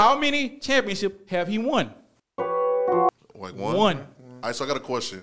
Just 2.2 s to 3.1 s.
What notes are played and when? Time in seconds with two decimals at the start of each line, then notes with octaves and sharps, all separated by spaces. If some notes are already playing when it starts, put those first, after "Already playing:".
2.38 G4 B4 C#5
2.87 F3 F#4